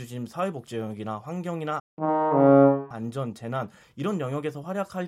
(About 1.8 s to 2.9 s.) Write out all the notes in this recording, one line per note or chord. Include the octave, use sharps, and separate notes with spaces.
D#3
C#3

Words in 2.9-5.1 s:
안전, 재난 이런 영역에서 활약할